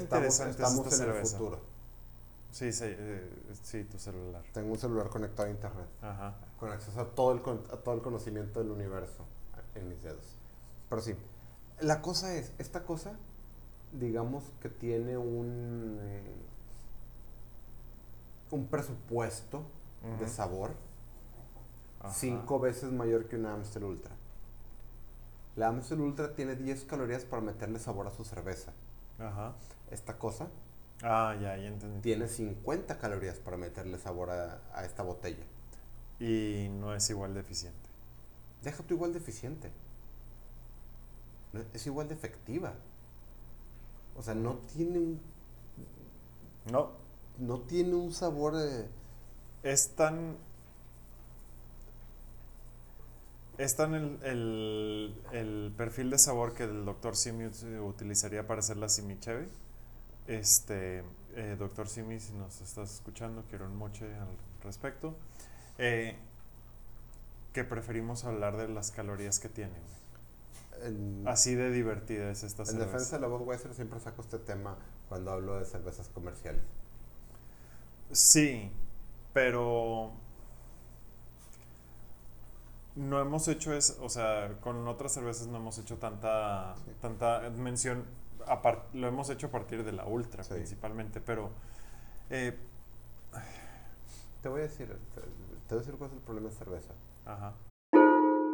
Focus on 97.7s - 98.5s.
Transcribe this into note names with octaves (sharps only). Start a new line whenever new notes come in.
D#4 F4 G#4 A4 C5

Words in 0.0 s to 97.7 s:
Estamos, interesante estamos es esta en el cerveza. futuro. Sí, sí, eh, sí, tu celular. Tengo un celular conectado a internet. Ajá. con acceso a todo el, a todo el conocimiento del universo en mis dedos. Pero sí, la cosa es, esta cosa, digamos que tiene un, un presupuesto de sabor Ajá. cinco veces mayor que una Amstel Ultra. La Amstel Ultra tiene 10 calorías para meterle sabor a su cerveza. Ajá. Esta cosa Ah, ya, ya entendí. tiene 50 calorías para meterle sabor a, a esta botella. Y no es igual de eficiente. Deja tú igual de eficiente. Es igual de efectiva. O sea, no tiene un... No, no tiene un sabor... de Es tan... Es tan el, el, el perfil de sabor que el Dr. Simi ut- utilizaría para hacer la Simicheve. Este, eh, Dr. Simi, si nos estás escuchando, quiero un moche al respecto. Eh, que preferimos hablar de las calorías que tiene. güey. En, Así de divertida es esta en cerveza. defensa de la Budweiser siempre saco este tema cuando hablo de cervezas comerciales. Sí, pero no hemos hecho es, o sea, con otras cervezas no hemos hecho tanta Sí. tanta mención, lo hemos hecho a partir de la ultra Sí. principalmente, pero eh, Te voy a decir, te, te voy a decir cuál es el problema de cerveza. ajá,